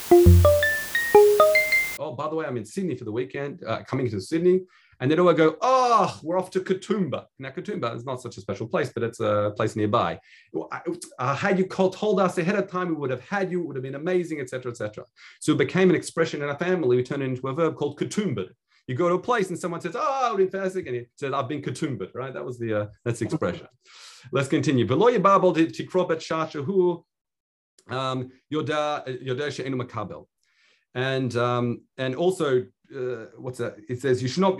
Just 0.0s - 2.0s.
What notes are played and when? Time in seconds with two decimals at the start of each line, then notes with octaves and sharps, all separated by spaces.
0.11 F4
0.26 F2
0.45 D5
0.63 A6
0.95 A#6
1.15 G#4
1.40 D#5
1.55 C7
1.72 C7